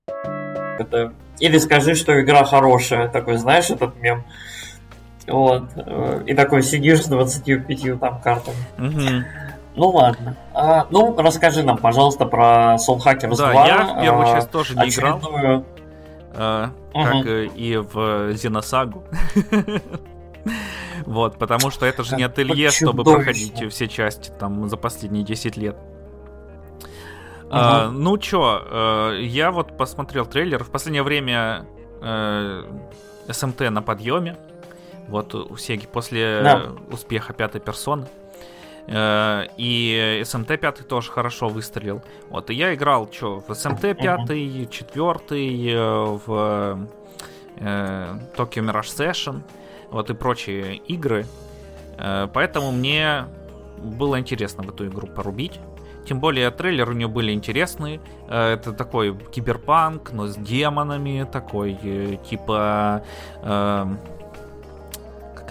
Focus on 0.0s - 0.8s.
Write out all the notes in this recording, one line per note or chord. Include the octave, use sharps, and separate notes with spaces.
C#5 E5
D3 G3 D4 C#5 E5
C#5 E5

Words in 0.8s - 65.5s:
это, или скажи, что игра хорошая, такой, знаешь, этот мем. Вот. Э, и такой сидишь с 25 там картами. Угу. Ну ладно. А, ну, расскажи нам, пожалуйста, про Soul Hackers да, 2. я в первую а, часть тоже не играл. А, угу. Как и в Зеносагу. Вот, потому что это же не ателье, чтобы проходить все части там за последние 10 лет. А, ну чё, э, я вот посмотрел трейлер. В последнее время э, СМТ на подъеме. Вот у Сеги после да. успеха пятой персоны. Э, и СМТ 5 тоже хорошо выстрелил. Вот, и я играл что, в СМТ 5, uh-huh. 4, в Tokyo Mirage Session вот и прочие игры. Э, поэтому мне было интересно в эту игру порубить. Тем более трейлеры у нее были интересные. Э, это такой киберпанк, но с демонами, такой э, типа... Как